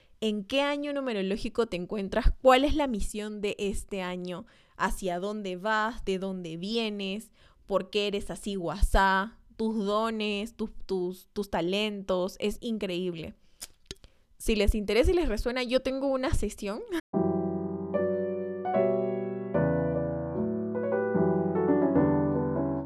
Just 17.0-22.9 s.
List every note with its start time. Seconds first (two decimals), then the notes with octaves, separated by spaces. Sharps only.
17.13 F#2 E3 G3 E4 G4
17.94 G2 F#3 B4 D5
18.65 F#5
18.74 B2 G3 C#5 E5
19.54 E2 C#3 E3 B4 D5
19.95 B4 D5
20.34 A2 F#3
20.75 B4
20.83 C#5
20.92 G4 B4
21.14 F#2 E3 G3
21.55 F#4 A4
21.68 D4 F#4
21.81 C#4 E4
21.95 E2 D3 G3 B3 D4
22.35 B3 D4
22.55 C#4 E4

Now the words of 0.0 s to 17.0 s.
en qué año numerológico te encuentras, cuál es la misión de este año, hacia dónde vas, de dónde vienes, por qué eres así guasá, tus dones, tus, tus, tus talentos, es increíble. Si les interesa y les resuena, yo tengo una sesión